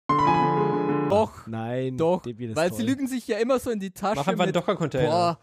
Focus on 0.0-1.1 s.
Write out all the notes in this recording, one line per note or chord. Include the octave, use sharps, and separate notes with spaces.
D3 C6
B5
F3 G#5
B5
D3
G#3
D3
D3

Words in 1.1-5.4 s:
Doch, Nein, Doch, Debian ist weil toll. sie lügen sich ja immer so in die Tasche Mach einfach einen mit, Docker-Container.